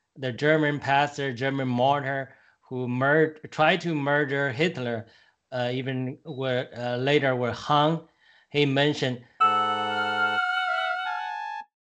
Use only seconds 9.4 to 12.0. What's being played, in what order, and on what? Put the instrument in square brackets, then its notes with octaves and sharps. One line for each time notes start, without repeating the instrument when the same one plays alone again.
[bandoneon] G#2 A4 [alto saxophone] F#5 [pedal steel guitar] E6
[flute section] F6
[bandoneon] E5
G#5 A5